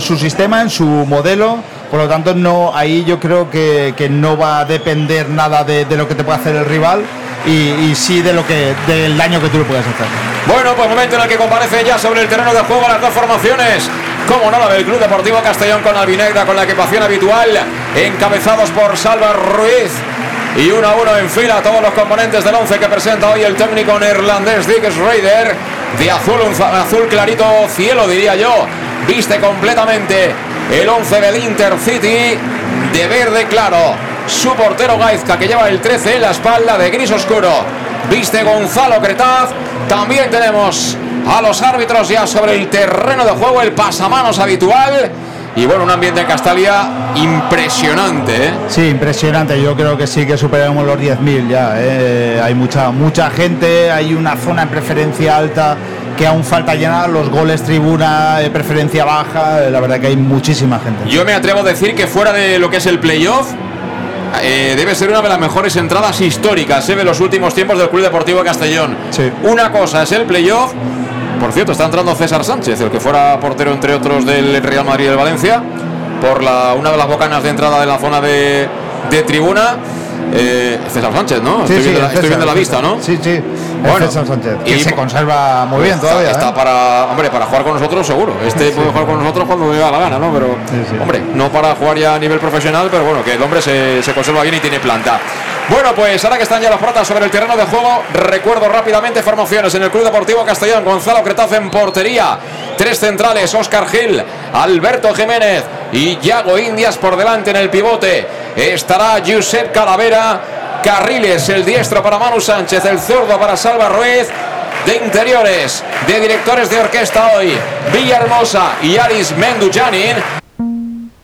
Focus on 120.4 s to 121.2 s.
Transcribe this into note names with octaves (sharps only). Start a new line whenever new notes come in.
A#3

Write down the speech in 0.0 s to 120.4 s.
su sistema, en su modelo. Por lo tanto, no, ahí yo creo que, no va a depender nada de, lo que te puede hacer el rival y, sí de lo que del daño que tú le puedas hacer. Bueno, pues momento en el que comparecen ya sobre el terreno de juego las dos formaciones. Como nada del Club Deportivo Castellón con Albinegra, con la equipación habitual, encabezados por Salva Ruiz. Y uno a uno en fila todos los componentes del 11 que presenta hoy el técnico neerlandés Dick Schreider. De azul, un azul clarito cielo, diría yo. Viste completamente el 11 del Intercity de verde claro. Su portero Gaizka que lleva el 13 en la espalda de gris oscuro. Viste Gonzalo Cretaz. También tenemos a los árbitros ya sobre el terreno de juego, el pasamanos habitual. Y bueno, un ambiente en Castalia impresionante. ¿eh? Sí, impresionante. Yo creo que sí que superamos los 10.000 ya. ¿eh? Hay mucha, mucha gente, hay una zona en preferencia alta que aún falta llenar, los goles tribuna, eh, preferencia baja. eh, La verdad que hay muchísima gente. Yo me atrevo a decir que fuera de lo que es el playoff, eh, debe ser una de las mejores entradas históricas eh, de los últimos tiempos del Club Deportivo Castellón. Una cosa es el playoff. Por cierto, está entrando César Sánchez, el que fuera portero, entre otros, del Real Madrid y del Valencia, por la, una de las bocanas de entrada de la zona de, de tribuna. Eh, César Sánchez, ¿no? Sí, estoy, sí, viendo, la- estoy viendo vista. ¿no? Sí, sí. Bueno, César Sánchez. y- Que se conserva muy bien está, todavía. está ¿eh? para, hombre, para jugar con nosotros seguro. Este puede jugar con nosotros cuando le da la gana, ¿no? Pero, hombre, no para jugar ya a nivel profesional, pero bueno, que el hombre se, se conserva bien y tiene planta. Bueno, pues ahora que están ya los protas sobre el terreno de juego, recuerdo rápidamente formaciones en el Club Deportivo Castellón. Gonzalo Cretaz en portería. Tres centrales, Oscar Gil, Alberto Jiménez y Yago Indias por delante en el pivote. Estará Josep Calavera. Carriles, el diestro para Manu Sánchez, el zurdo para Salva Ruiz. De interiores, de directores de orquesta hoy, Villahermosa y Aris Mendujanin.